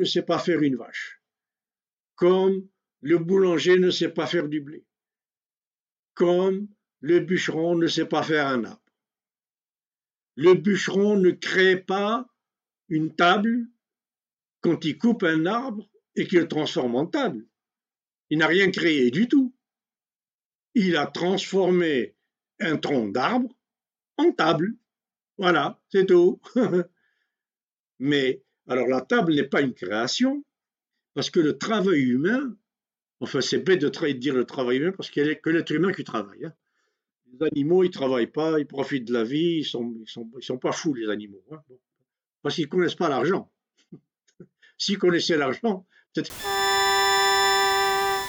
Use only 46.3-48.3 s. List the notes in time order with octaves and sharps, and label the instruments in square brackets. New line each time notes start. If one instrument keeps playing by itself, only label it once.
[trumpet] G4 [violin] B5 A6